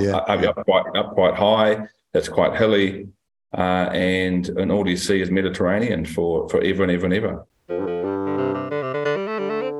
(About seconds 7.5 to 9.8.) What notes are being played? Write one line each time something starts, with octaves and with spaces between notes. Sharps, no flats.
F2 F3
G2
F2 F3
G2 G3
D3
C3
C3
D3
C3
D3
D3
G3
A3
D3 G3
A3
C4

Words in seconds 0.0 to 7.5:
Yeah, up, yeah. up quite up quite high. It's quite hilly, uh, and and all you see is Mediterranean for forever and ever and ever.